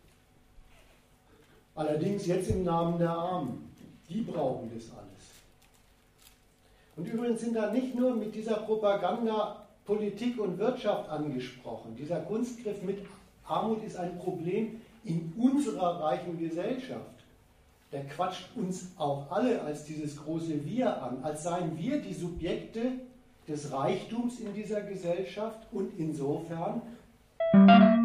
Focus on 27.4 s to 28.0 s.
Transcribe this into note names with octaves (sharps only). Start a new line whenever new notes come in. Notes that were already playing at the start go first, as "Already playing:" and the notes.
Already playing: E5
G3
A#3 F5
E5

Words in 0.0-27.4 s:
Allerdings jetzt im Namen der Armen. Die brauchen das alles. Und übrigens sind da nicht nur mit dieser Propaganda Politik und Wirtschaft angesprochen. Dieser Kunstgriff mit Armut ist ein Problem in unserer reichen Gesellschaft. Der quatscht uns auch alle als dieses große Wir an, als seien wir die Subjekte des Reichtums in dieser Gesellschaft und insofern